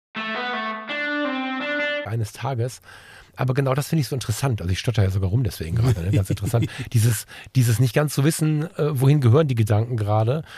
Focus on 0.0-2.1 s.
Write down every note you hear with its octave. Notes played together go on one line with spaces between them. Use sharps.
A3
B3
A3
D4
C4
D4
D4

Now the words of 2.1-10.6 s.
eines Tages. Aber genau das finde ich so interessant. Also ich stotter ja sogar rum deswegen gerade, ne? ganz interessant. dieses, dieses nicht ganz zu wissen, äh, wohin gehören die Gedanken gerade.